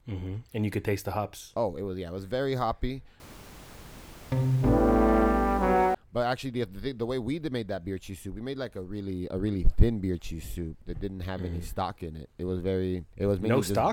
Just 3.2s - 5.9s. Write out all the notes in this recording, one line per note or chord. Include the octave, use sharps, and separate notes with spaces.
C3
A1 A2 G3 B3 D4
F#3 B3